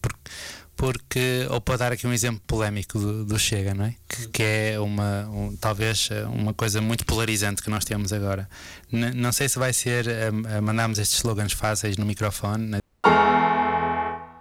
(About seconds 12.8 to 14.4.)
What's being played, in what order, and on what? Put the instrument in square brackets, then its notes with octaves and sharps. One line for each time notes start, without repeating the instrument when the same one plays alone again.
[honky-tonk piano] E2 G#3 A4 A#5 C#6 F6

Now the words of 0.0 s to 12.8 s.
Porque, porque ou para dar aqui um exemplo polémico do, do Chega, não é? Que, que é uma, um, talvez eh, uma coisa muito polarizante que nós temos agora. N- não sei se vai ser a, a mandarmos estes slogans fáceis no microfone, a